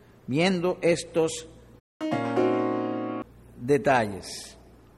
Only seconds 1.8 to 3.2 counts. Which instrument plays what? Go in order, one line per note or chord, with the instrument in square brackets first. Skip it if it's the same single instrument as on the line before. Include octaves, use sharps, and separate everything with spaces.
[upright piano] D#4
[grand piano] A#2 [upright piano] A#3 C#4
[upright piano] C#4
[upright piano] C4 D#4 [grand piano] F#4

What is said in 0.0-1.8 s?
viendo estos